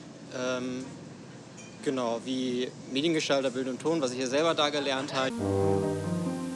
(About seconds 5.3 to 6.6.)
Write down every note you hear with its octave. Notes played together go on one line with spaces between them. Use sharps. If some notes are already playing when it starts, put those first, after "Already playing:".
Already playing: A#3
G2 D#4
D#3
D#4
F3
C4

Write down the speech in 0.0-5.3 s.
Ähm, genau, wie Mediengestalter, Bild und Ton, was ich hier selber da gelernt habe.